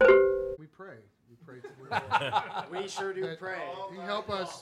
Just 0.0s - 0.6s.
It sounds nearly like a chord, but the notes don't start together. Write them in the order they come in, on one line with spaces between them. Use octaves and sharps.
C5 B4 G4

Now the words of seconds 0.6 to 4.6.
we pray. We pray to the Lord. We sure do that pray. He help us